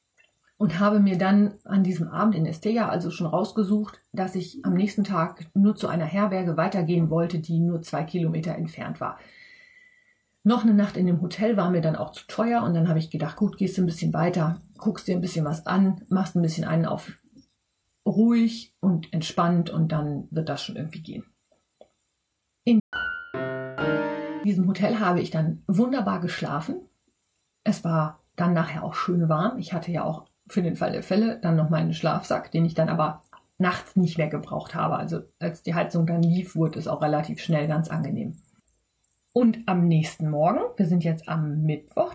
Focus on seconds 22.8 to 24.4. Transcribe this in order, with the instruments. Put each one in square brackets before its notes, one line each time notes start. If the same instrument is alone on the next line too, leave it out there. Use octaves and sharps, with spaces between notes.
[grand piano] F6 F#6
[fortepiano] C3
[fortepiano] D#3 G#3 [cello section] D4 D#4 [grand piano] F6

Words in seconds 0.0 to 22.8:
und habe mir dann an diesem Abend in Estella also schon rausgesucht, dass ich am nächsten Tag nur zu einer Herberge weitergehen wollte, die nur zwei Kilometer entfernt war. Noch eine Nacht in dem Hotel war mir dann auch zu teuer und dann habe ich gedacht, gut, gehst du ein bisschen weiter, guckst dir ein bisschen was an, machst ein bisschen einen auf ruhig und entspannt und dann wird das schon irgendwie gehen. In